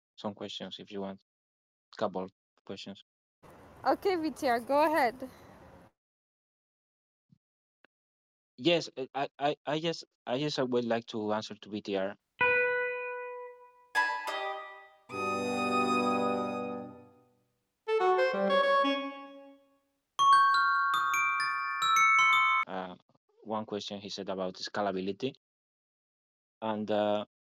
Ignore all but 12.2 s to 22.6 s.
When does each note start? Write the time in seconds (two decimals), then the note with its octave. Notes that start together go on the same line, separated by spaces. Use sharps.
12.41 B4
13.95 G#5 A5 B5
14.27 G4 D#5
15.12 G2 B2 D#6
17.88 A4
18.00 F#4
18.18 C5
18.33 G3
18.49 C#5
18.63 C#5
18.84 C#4
20.19 C#6
20.33 G6
20.54 F6
20.94 D#6
21.14 D7
21.40 A6
21.82 E6
21.96 C#7
22.19 C6
22.33 D#6